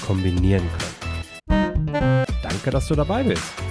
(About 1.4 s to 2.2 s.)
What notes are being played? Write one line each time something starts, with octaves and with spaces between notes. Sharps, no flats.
G3 D#4
F3
D#3
D3
D4
C3 C4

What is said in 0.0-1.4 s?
kombinieren können.